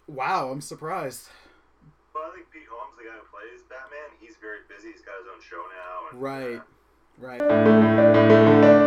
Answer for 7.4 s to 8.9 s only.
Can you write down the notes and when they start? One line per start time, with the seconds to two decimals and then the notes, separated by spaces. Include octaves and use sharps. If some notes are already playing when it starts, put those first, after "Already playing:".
Already playing: D4
7.49 A2
7.65 A3
7.82 A2
7.98 D4
8.14 A2
8.30 A3
8.46 D3
8.63 D4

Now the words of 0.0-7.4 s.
wow, I'm surprised. But I think Pete Holmes, the guy who plays Batman, he's very busy. He's got his own show now, and Right, uh, right.